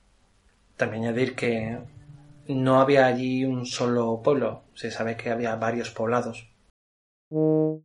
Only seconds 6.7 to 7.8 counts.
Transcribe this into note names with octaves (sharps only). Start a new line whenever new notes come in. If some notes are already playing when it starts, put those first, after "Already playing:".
D#3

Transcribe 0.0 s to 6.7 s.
También añadir que no había allí un solo pueblo. Se sabe que había varios poblados